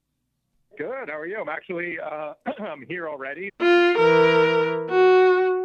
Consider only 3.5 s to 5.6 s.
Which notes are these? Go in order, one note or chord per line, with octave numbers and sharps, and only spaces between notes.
F4
E3 A#4
F#4